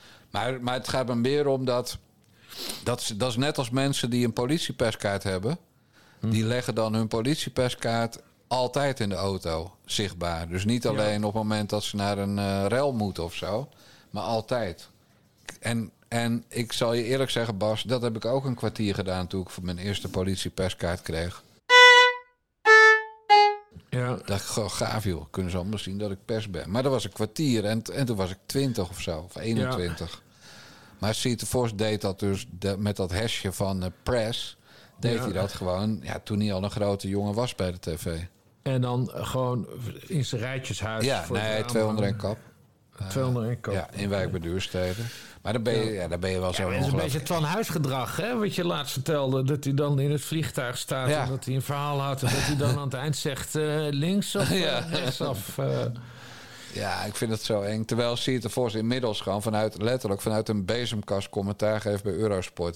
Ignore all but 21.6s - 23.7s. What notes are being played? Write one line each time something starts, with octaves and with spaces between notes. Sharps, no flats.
B4
A4
G#4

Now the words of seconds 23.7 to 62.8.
Ja. dacht ik, goh, gaaf joh, kunnen ze allemaal zien dat ik pers ben. Maar dat was een kwartier en, en toen was ik 20 of zo, of 21. Maar Siete Vos deed dat dus de- met dat hesje van eh, press. Deed Ja. hij dat gewoon, ja, toen hij al een grote jongen was bij de tv. En dan gewoon in zijn rijtjeshuis. Ja, voor nee, raam 200 en kap. Eh, 201 koop. Ja, in wijk bij Duurstede. Maar dan ben je, ja. dan ben je wel Ja, zo het is een beetje. Twan Huisgedrag, hè? Wat je laatst vertelde. Dat hij dan in het vliegtuig staat Ja. en dat hij een verhaal houdt. En dat hij dan aan het eind zegt eh, links of eh, Ja. ik vind het zo eng. Terwijl Sierte Vos inmiddels gewoon vanuit, letterlijk vanuit een bezemkast commentaar geeft bij Eurosport.